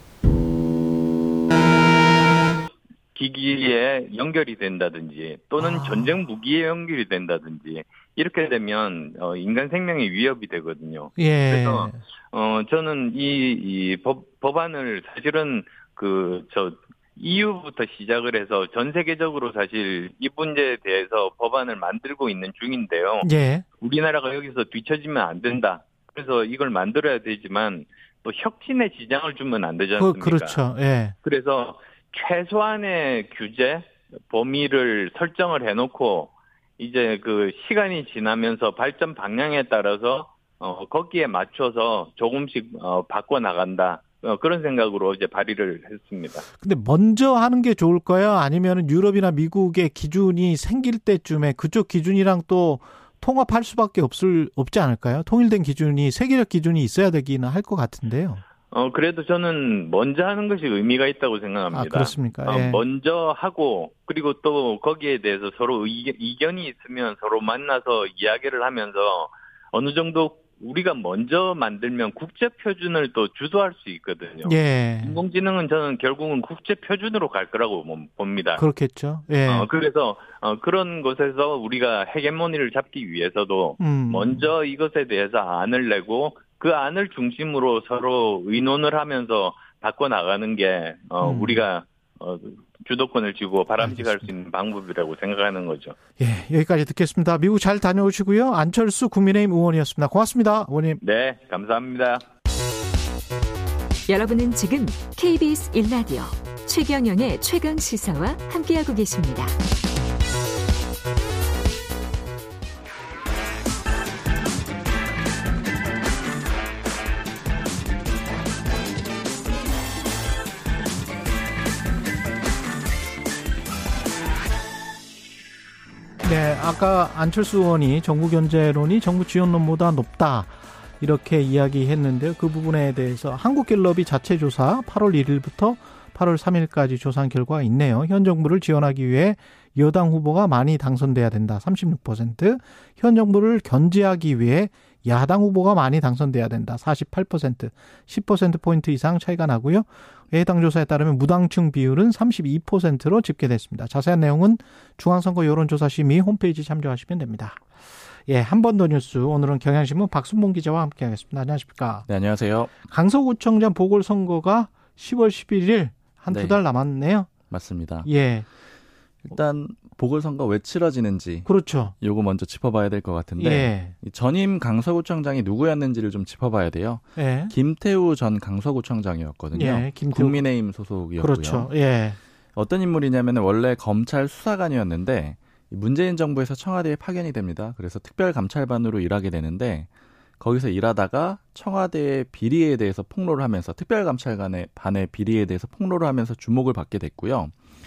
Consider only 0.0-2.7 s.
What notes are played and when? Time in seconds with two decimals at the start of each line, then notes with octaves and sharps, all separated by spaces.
0.24 E2 D#3 D4
1.51 E3 A#4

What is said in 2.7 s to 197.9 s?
기기에 연결이 된다든지 또는 아. 전쟁 무기에 연결이 된다든지 이렇게 되면 어, 인간 생명에 위협이 되거든요. 예. 그래서 어 저는 이, 이 법, 법안을 사실은 그저 EU부터 시작을 해서 전 세계적으로 사실 이 문제에 대해서 법안을 만들고 있는 중인데요. 예. 우리나라가 여기서 뒤처지면 안 된다. 그래서 이걸 만들어야 되지만 또 혁신의 지장을 주면 안 되지 그, 않습니까? 그렇죠. 예. 그래서 최소한의 규제 범위를 설정을 해놓고 이제 그 시간이 지나면서 발전 방향에 따라서 어 거기에 맞춰서 조금씩 어 바꿔 나간다. 어, 그런 생각으로 이제 발의를 했습니다. 근데 먼저 하는 게 좋을까요? 아니면 유럽이나 미국의 기준이 생길 때쯤에 그쪽 기준이랑 또 통합할 수밖에 없을 없지 않을까요? 통일된 기준이 세계적 기준이 있어야 되기는 할 것 같은데요. 어 그래도 저는 먼저 하는 것이 의미가 있다고 생각합니다. 아, 그렇습니까? 어, 예. 먼저 하고 그리고 또 거기에 대해서 서로 의견, 이견이 있으면 서로 만나서 이야기를 하면서 어느 정도 우리가 먼저 만들면 국제 표준을 또 주도할 수 있거든요. 예. 인공지능은 저는 결국은 국제 표준으로 갈 거라고 뭐- 봅니다. 그렇겠죠. 예. 어, 그래서 어, 그런 곳에서 우리가 헤게모니를 잡기 위해서도 음. 먼저 이것에 대해서 안을 내고 그 안을 중심으로 서로 의논을 하면서 바꿔 나가는 게 어, 음. 우리가 어, 주도권을 쥐고 바람직할 수 있는 방법이라고 생각하는 거죠. 예, 여기까지 듣겠습니다. 미국 잘 다녀오시고요. 안철수 국민의힘 의원이었습니다. 고맙습니다, 의원님. 네, 감사합니다. 여러분은 지금 KBS 1라디오 최경영의 최강 시사와 함께하고 계십니다. 네, 아까 안철수 의원이 정부 견제론이 정부 지원론보다 높다. 이렇게 이야기했는데요. 그 부분에 대해서 한국갤럽이 자체 조사 8월 1일부터 8월 3일까지 조사한 결과가 있네요. 현 정부를 지원하기 위해 여당 후보가 많이 당선돼야 된다. 36%. 현 정부를 견제하기 위해 야당 후보가 많이 당선돼야 된다. 48%. 10%포인트 이상 차이가 나고요. 해당 조사에 따르면 무당층 비율은 32%로 집계됐습니다. 자세한 내용은 중앙선거 여론조사 심의 홈페이지 참조하시면 됩니다. 예, 한 번 더 뉴스. 오늘은 경향신문 박순봉 기자와 함께 하겠습니다. 안녕하십니까. 네, 안녕하세요. 강서구청장 보궐선거가 10월 11일 한두 네. 달 남았네요. 맞습니다. 예. 일단 보궐선거 왜 치러지는지 그렇죠. 요거 먼저 짚어봐야 될 것 같은데 예. 이 전임 강서구청장이 누구였는지를 좀 짚어봐야 돼요. 예. 김태우 전 강서구청장이었거든요. 예, 김태우. 국민의힘 소속이었고요. 그렇죠. 예. 어떤 인물이냐면 원래 검찰 수사관이었는데 이 문재인 정부에서 청와대에 파견이 됩니다. 그래서 특별감찰반으로 일하게 되는데 거기서 일하다가 청와대의 비리에 대해서 폭로를 하면서 특별감찰관의 반의 비리에 대해서 폭로를 하면서 주목을 받게 됐고요.